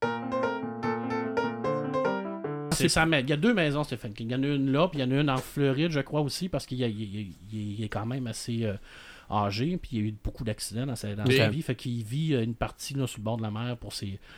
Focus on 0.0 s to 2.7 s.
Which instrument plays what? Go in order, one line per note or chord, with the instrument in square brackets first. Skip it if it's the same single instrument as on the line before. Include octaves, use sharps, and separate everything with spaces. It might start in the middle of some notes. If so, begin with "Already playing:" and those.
[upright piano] A#2 [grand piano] A#4
[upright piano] C4
[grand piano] C5
[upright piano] A3 [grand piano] A#4
[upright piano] A#2
[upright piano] A#2 [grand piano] A4
[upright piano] C4
[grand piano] A4
[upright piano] A3
[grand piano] A#4
[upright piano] A#2
[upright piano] D3 [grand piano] C5
[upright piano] C4
[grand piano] C5
[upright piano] G3 [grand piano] A#4
[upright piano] E4
D3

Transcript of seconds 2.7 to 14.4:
c'est- sa Il y a deux maisons, Stephen King. Il y en a une là, puis il y en a une en Floride, je crois aussi, parce qu'il est quand même assez euh, âgé, puis il y a eu beaucoup d'accidents dans sa, dans Mais- sa vie. Fait qu'il vit euh, une partie là, sur le bord de la mer pour ses,